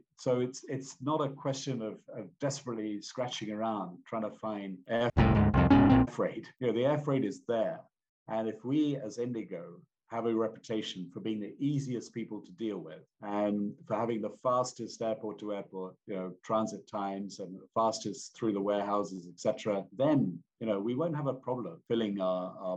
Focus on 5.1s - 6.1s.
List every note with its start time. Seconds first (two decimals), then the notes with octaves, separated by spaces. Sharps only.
5.17 F#1 C2 A2
5.35 D2 G#2
5.54 C2 F2
5.70 F1 G#2 B2 C#4
5.89 A#1 A#2 C4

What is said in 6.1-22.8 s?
freight. You know the air freight is there. And if we as IndiGo have a reputation for being the easiest people to deal with and for having the fastest airport to airport you know transit times and fastest through the warehouses etc then you know we won't have a problem filling our, our